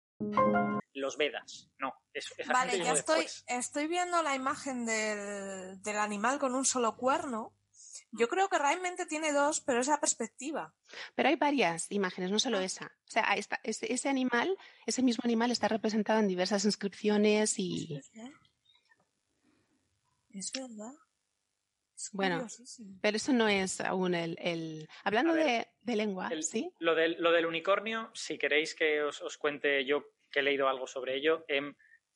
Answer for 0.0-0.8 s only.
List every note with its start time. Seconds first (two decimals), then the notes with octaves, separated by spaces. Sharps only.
0.20 G#3
0.37 C5 C6
0.46 G#3
0.54 F5 F6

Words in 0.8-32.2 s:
los Vedas. No, es, Vale, ya estoy, después. estoy viendo la imagen del, del animal con un solo cuerno. Yo creo que realmente tiene dos, pero es la perspectiva. Pero hay varias imágenes, no solo esa. O sea, está- ese, ese animal, ese mismo animal está representado en diversas inscripciones y, Es verdad. Es verdad. Es Bueno, pero eso no es aún el, el... hablando ver, de, de lengua, El- ¿sí? Lo del, lo del unicornio, si queréis que os, os cuente yo que he leído algo sobre ello, em,